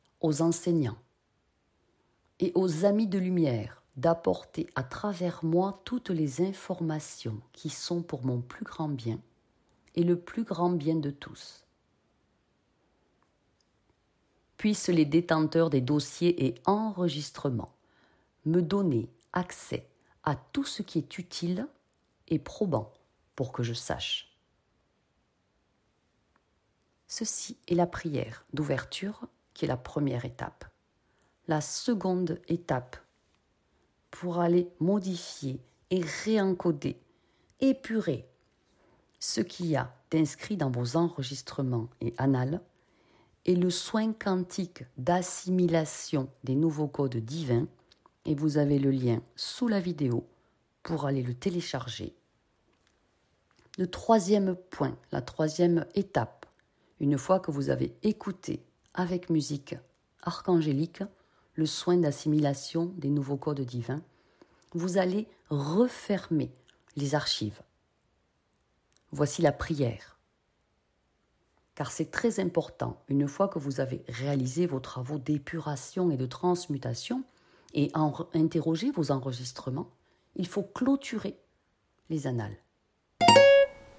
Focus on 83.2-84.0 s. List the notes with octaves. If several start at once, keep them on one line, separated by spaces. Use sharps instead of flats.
F5
A#5
C#5